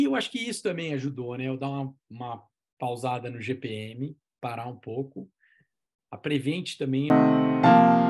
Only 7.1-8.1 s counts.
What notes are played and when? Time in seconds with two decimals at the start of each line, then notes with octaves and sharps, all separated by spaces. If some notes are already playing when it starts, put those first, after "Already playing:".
Already playing: C3 D#3 A3 C4 D#5 F#5
7.63 C3 F3 A#3 F5 A5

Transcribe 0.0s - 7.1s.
eu acho que isso também ajudou, né? Eu dar uma, uma pausada no GPM, parar um pouco. A Prevent também